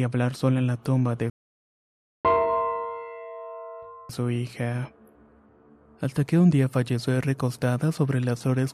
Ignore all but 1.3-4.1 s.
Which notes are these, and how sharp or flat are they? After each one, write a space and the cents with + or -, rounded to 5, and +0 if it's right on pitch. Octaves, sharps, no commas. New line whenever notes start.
A#4 +0 E5 +0 C6 -10